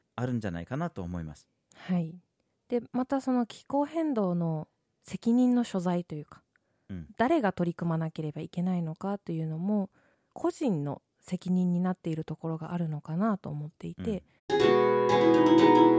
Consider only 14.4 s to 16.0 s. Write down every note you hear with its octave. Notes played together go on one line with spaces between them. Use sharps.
G#4
B2 G#3 B3 F#4
B2 G#3 B3 G#4
E4
D#4
E4
B2 G#3 B3 D#4
E4